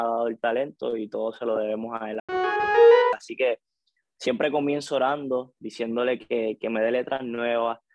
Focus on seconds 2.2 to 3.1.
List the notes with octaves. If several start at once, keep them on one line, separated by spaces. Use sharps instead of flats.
F#4
G#4
G#4
A#4
B4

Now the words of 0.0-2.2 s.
ha dado el talento y todo se lo debemos a Él.